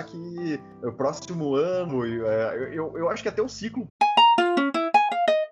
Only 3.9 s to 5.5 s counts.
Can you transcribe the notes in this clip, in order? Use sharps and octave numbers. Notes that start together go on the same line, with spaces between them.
G#5
A#5
F4
C#4
E4
G#5
F5
D#5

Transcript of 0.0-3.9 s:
que o próximo ano, é, eu, eu acho que até o ciclo